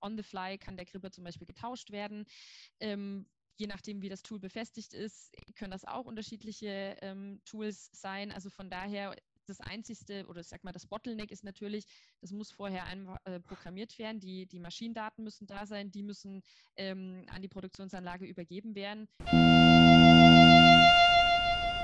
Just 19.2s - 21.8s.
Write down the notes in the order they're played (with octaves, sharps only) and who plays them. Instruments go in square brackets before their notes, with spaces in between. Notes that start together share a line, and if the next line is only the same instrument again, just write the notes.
[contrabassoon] E2 [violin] F5